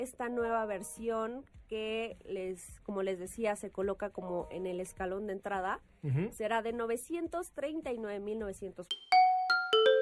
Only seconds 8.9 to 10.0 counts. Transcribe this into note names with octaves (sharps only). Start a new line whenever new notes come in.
G7
F#5
F6
A4
C5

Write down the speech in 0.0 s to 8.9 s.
esta nueva versión que les, como les decía, se coloca como en el escalón de entrada, Ujú. será de 939.900